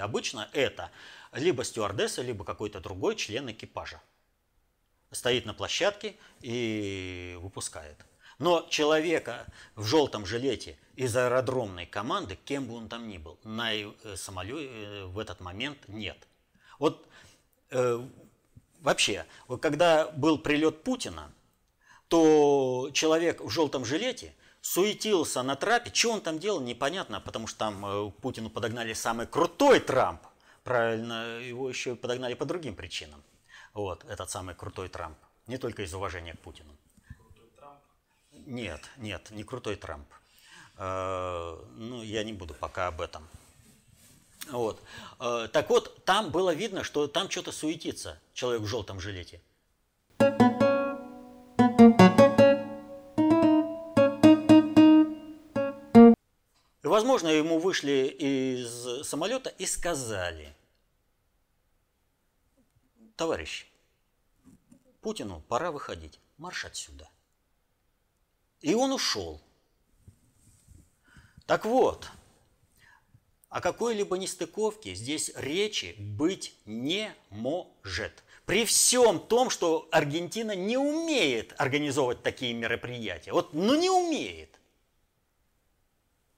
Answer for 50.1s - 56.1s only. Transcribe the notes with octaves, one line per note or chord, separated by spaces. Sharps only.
C#4
B3
C#4
B3
A#3
F#3
C#4
C#4
D#4
E4
D#4
C#4
D#4
D#4
D#4
C#4
A#3